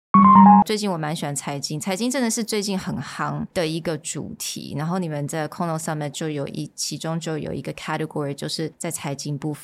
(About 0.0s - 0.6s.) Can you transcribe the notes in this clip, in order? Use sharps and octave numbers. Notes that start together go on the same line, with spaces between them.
G3 C#6
C6
G3 A#5
G#5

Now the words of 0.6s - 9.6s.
最近我蛮喜欢财经，财经真的是最近很夯的一个主题。然后你们在 c o n o Summit 就有一其中就有一个 category，就是在财经部分。